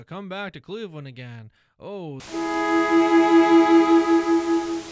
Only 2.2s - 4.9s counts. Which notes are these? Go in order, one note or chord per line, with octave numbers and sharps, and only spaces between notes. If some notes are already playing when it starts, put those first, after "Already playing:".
E4 G#4